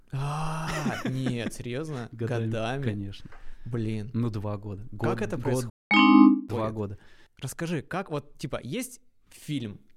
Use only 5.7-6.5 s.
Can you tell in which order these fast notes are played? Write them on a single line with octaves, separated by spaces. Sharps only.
G#3 D#4 C4 D4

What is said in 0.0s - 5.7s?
А, нет, серьезно? Годами? Конечно. Блин. Ну, два года. Как это Год, происходит?